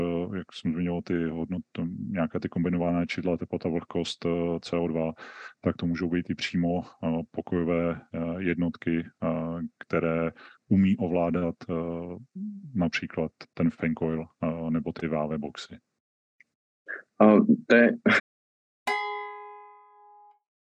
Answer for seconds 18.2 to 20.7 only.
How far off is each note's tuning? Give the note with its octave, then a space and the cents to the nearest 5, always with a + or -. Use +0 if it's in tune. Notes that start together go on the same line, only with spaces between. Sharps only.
G#4 +0 B5 +45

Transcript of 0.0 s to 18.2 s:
jak jsem zmiňoval, ty hodnoty, nějaké ty kombinované čidla, teplota, vlhkost, eh, CO2, tak to můžou být i přímo pokojové jednotky, které umí ovládat například ten fancoil nebo ty VAV boxy. To, je,